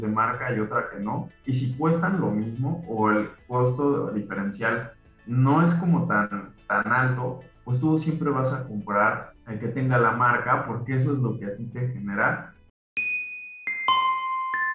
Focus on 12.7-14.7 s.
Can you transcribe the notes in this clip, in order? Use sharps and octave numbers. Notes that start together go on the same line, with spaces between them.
D#7
C7
C6
A6